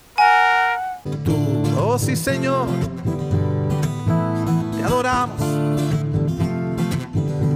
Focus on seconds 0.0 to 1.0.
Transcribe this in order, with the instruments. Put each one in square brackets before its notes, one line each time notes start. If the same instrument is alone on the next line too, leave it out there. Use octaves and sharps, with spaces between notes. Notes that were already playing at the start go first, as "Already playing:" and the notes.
[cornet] A#4 [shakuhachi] F#5 [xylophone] G#5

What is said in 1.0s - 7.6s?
tú. Oh sí, Señor. Te adoramos.